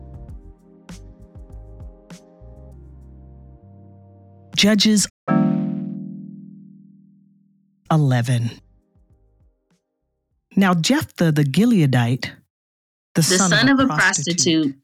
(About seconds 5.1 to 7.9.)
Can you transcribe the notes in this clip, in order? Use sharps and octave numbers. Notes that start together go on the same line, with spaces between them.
D#3 F3 G3 A#3 C#4 E4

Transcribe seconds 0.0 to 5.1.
Judges